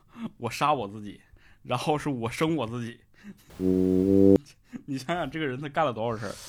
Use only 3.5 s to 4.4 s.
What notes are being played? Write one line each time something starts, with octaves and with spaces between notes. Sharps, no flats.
F#2
G2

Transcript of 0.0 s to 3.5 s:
我杀我自己，然后是我生我自己。